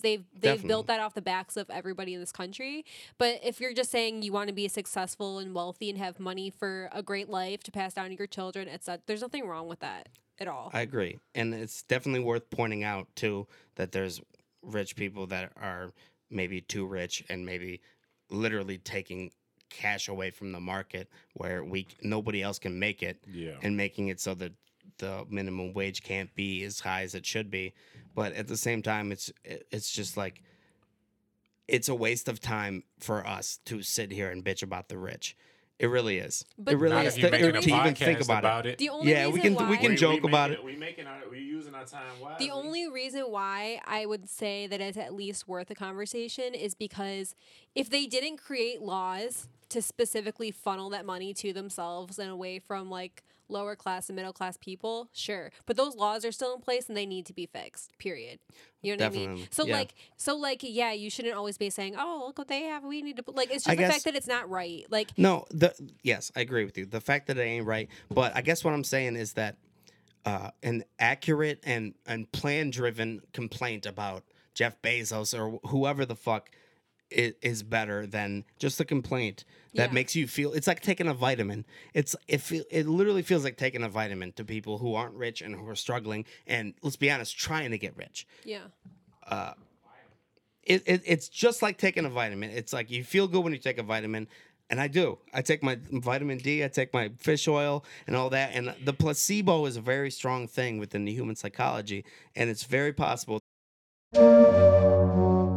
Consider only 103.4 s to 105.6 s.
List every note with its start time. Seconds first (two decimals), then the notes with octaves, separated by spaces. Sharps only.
104.15 A#3 D5
104.50 F#2
105.12 F#3